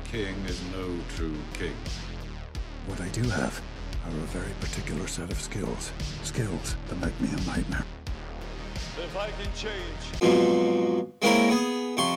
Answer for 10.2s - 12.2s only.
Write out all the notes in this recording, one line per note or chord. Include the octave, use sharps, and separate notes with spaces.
F2 G#2 B2 F3 F#3
G#3 A#3 C4 C#4 E4 A#4
B3 G#4
F2 C3 C6 C#6